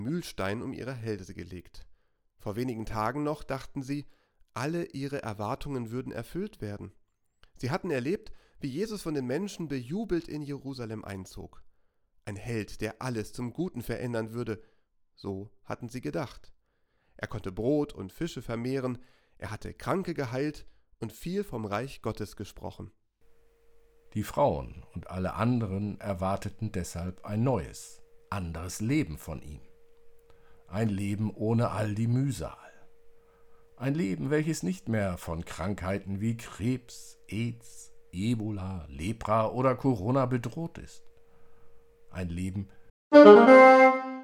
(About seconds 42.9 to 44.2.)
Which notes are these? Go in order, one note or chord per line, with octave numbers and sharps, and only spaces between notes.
D4
G#3
A#3
C4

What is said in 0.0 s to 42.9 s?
Mühlstein um ihre Hälse gelegt. Vor wenigen Tagen noch dachten sie, alle ihre Erwartungen würden erfüllt werden. Sie hatten erlebt, wie Jesus von den Menschen bejubelt in Jerusalem einzog. Ein Held, der alles zum Guten verändern würde, so hatten sie gedacht. Er konnte Brot und Fische vermehren, er hatte Kranke geheilt und viel vom Reich Gottes gesprochen. Die Frauen und alle anderen erwarteten deshalb ein neues, anderes Leben von ihm. Ein Leben ohne all die Mühsal. Ein Leben, welches nicht mehr von Krankheiten wie Krebs, AIDS, Ebola, Lepra oder Corona bedroht ist. Ein Leben,